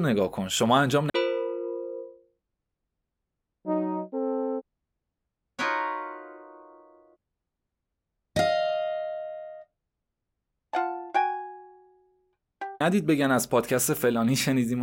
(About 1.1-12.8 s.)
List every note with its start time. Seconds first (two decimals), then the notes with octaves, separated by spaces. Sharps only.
1.14 F4 A#4 C5 B5
3.66 F#3 D#4
4.13 C4 A4
5.59 D#4 F4 F#4 A#4 B4 C#5
8.36 D#5 F5
10.73 F4 F#5 A5
11.14 F#4 G5 G#5
12.61 G4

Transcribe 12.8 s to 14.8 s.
ندید بگن از پادکست فلانی شنیدیم